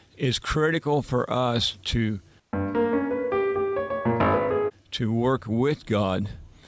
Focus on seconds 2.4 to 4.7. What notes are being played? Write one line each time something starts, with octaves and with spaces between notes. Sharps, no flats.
G2
A#3
C#4
B4
G4
G4
C#5
C#5
A#2
G#1
B4
G#4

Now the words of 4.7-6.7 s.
to work with God